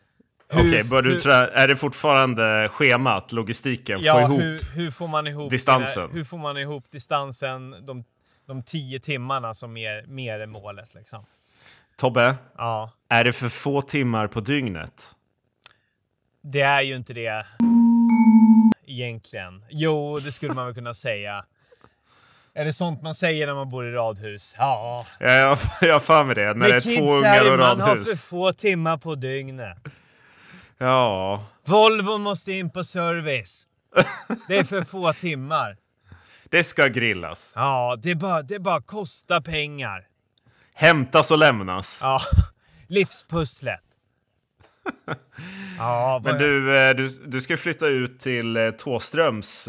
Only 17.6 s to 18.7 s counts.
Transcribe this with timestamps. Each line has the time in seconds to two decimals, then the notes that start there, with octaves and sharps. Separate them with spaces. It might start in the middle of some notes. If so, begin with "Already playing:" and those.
Already playing: A#3
18.09 A3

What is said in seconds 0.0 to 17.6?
Okej, bör du hur- trä- är det fortfarande schemat, logistiken, få Ja, ihop? hur, hur får man ihop distansen? Sina, hur får man ihop distansen, de, de tio timmarna som mer, mer är målet liksom. Tobbe, Ja. är det för få timmar på dygnet? Det är ju inte det